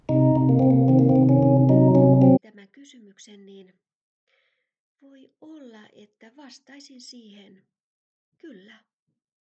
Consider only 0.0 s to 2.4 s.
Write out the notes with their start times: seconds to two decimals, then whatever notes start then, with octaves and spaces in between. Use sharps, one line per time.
0.09 C3 D#4
0.36 C3
0.49 A#3
0.59 C3 C4
0.71 A#3
0.88 D#3 C4
0.99 A#3
1.09 C4
1.16 C3
1.29 C#4
1.43 C3
1.69 F#3 D#4
1.95 C3 C#4
2.22 F#3 C4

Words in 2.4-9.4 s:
tämän kysymyksen, niin voi olla, että vastaisin siihen kyllä